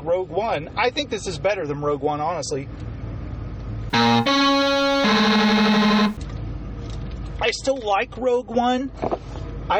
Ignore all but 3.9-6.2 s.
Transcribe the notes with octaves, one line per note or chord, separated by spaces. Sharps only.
A#2
C#4 C#5
G#3 A3